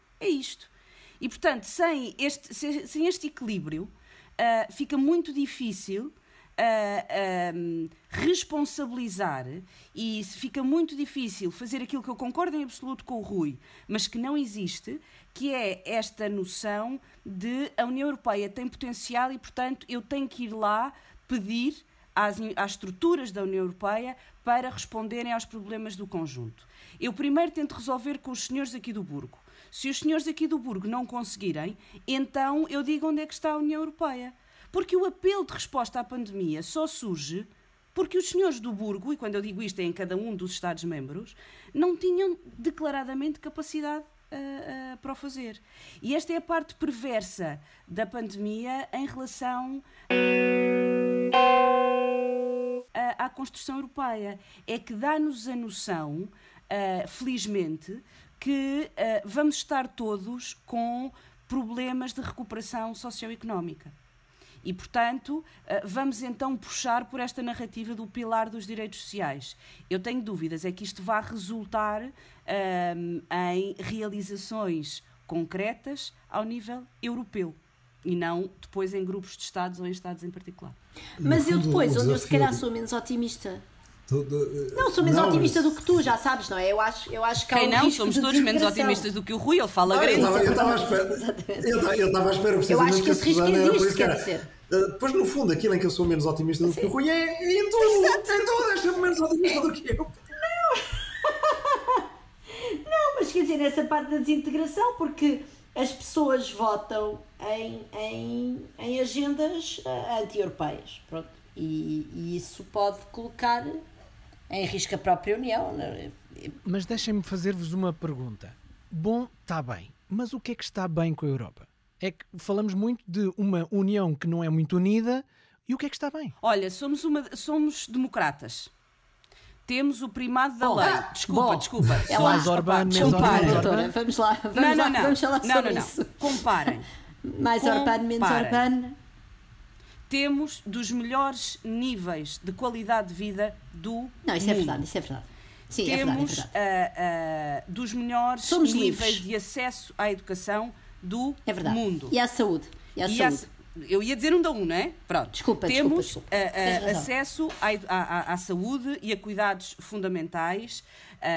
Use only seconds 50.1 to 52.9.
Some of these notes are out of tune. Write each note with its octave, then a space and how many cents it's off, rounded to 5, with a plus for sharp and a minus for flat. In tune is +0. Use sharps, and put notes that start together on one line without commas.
F#3 +5 B3 +0
B3 +0 C5 +0 F#5 +45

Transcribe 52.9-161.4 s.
à construção europeia. É que dá-nos a noção, felizmente, que vamos estar todos com problemas de recuperação socioeconómica. E, portanto, eh, vamos então puxar por esta narrativa do pilar dos direitos sociais. Eu tenho dúvidas, é que isto vai resultar um, ehm, em realizações concretas ao nível europeu e não depois em grupos de Estados ou em Estados em particular. Mas eu depois, onde eu se calhar sou menos otimista. Não, sou menos não, otimista mas... do que tu, já sabes, não é? Eu acho, eu acho que Quem não? Somos todos menos otimistas do que o Rui, ele fala grande. Eu estava à espera, eu estava à espera Eu acho que esse risco existe, quer dizer. Depois, no fundo, aquilo em que eu sou menos otimista do Sim. que o Rui é, é em tudo. Exato. Em tudo sempre menos otimista do que eu. Não. Não, mas quer dizer, nessa parte da desintegração, porque as pessoas votam em, em, em agendas uh, anti-europeias. Pronto. E, e, isso pode colocar em risco a própria União. Né? Mas deixem-me fazer-vos uma pergunta. Bom, está bem, mas o que é que está bem com a Europa? é que falamos muito de uma União que não é muito unida e o que é que está bem? Olha, somos, uma, somos democratas. Temos o primado da bom, lei. Desculpa, bom, desculpa. É mais Orbán, menos Orbán. Vamos lá, vamos não, não, não. vamos falar não, sobre não, não. isso. Comparem. mais Orbán, menos Orbán. Temos dos melhores níveis de qualidade de vida do Não, isso mundo. é verdade, isso é verdade. Sim, Temos é verdade, é verdade. Uh, uh, dos melhores Somos níveis livres. de acesso à educação do é verdade. mundo. E à saúde. E à e saúde. eu ia dizer um da um, não é? Pronto. Desculpa, Temos desculpa, desculpa. Uh, uh, acesso à, à, à, saúde e a cuidados fundamentais